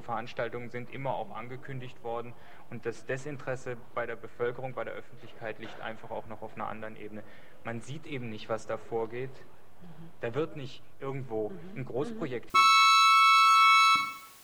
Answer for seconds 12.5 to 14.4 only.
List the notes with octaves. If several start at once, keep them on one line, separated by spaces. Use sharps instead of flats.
C#6 E6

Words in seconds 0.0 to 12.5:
Veranstaltungen sind immer auch angekündigt worden und das Desinteresse bei der Bevölkerung, bei der Öffentlichkeit liegt einfach auch noch auf einer anderen Ebene. Man sieht eben nicht, was da vorgeht. Da wird nicht irgendwo ein Großprojekt